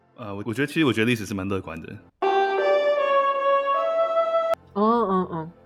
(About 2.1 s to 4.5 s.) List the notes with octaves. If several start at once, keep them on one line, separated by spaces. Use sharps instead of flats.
G4
D5
C#5
C#5
E5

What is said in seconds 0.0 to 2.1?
呃，我我觉得其实我觉得历史是蛮乐观的。